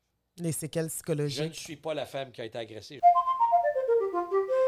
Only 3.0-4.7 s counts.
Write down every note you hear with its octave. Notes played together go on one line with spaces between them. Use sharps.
F5
C6
C6
A#5
F5
D5
C5
A#4
G4
F4
G4
C5